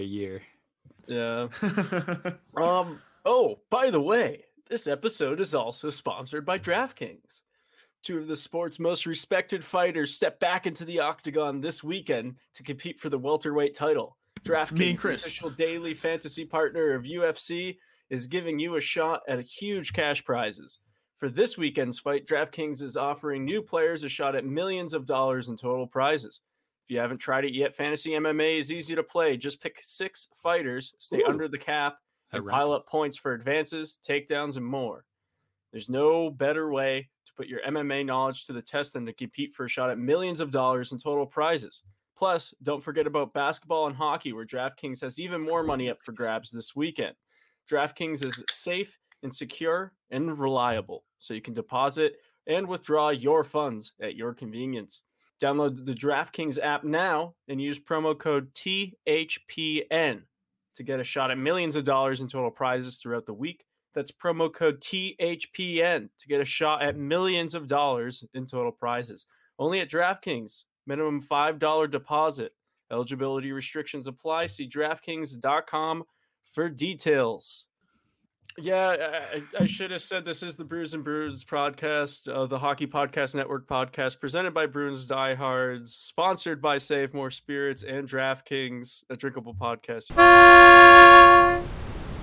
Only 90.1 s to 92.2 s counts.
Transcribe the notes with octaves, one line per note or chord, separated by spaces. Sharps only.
F4 C#5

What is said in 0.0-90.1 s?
a year. Yeah. Um. Oh, by the way, this episode is also sponsored by DraftKings. Two of the sport's most respected fighters step back into the octagon this weekend to compete for the welterweight title. DraftKings, the official daily fantasy partner of UFC, is giving you a shot at huge cash prizes. For this weekend's fight, DraftKings is offering new players a shot at millions of dollars in total prizes. If you haven't tried it yet, Fantasy MMA is easy to play. Just pick six fighters, stay Ooh. under the cap, and Alright. pile up points for advances, takedowns, and more. There's no better way to put your MMA knowledge to the test than to compete for a shot at millions of dollars in total prizes. Plus, don't forget about basketball and hockey, where DraftKings has even more money up for grabs this weekend. DraftKings is safe and secure and reliable, so you can deposit and withdraw your funds at your convenience. Download the DraftKings app now and use promo code THPN to get a shot at millions of dollars in total prizes throughout the week. That's promo code THPN to get a shot at millions of dollars in total prizes. Only at DraftKings. Minimum $5 deposit. Eligibility restrictions apply. See DraftKings.com for details. Yeah, I, I should have said this is the Brews and Brews podcast, uh, the Hockey Podcast Network podcast, presented by Bruins Diehards, sponsored by Save More Spirits and DraftKings, a drinkable podcast